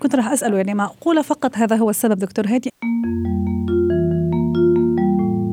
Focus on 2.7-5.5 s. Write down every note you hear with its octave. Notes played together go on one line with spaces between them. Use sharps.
A#3
F2
G3
A#3
F4
E3
E3
A#3
F4
A#3
G3
A2